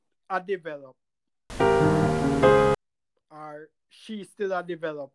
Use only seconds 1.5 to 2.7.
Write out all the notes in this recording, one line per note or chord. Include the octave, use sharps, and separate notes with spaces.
G#1 G4 A#4
G2 D#3
D#2
C#3
C#2 G#4 C5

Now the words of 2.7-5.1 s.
or she still a develop.